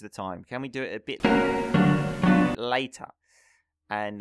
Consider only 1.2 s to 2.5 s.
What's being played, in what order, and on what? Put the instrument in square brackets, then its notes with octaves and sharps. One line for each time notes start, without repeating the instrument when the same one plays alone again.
[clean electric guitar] A#3 C#4 F#4 A#4
D3 F#3 A#3 D4 F#4
F#3 B3 D4 F4